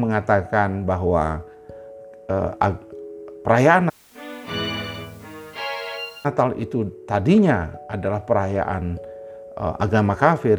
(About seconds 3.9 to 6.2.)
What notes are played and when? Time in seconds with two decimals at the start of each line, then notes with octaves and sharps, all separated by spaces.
4.14 B3 D4
4.47 G#1 E2 E3 G#3 D6 F#6
5.21 D#3
5.55 A#4 C#5 E5 G#5 C6 F6
5.90 F6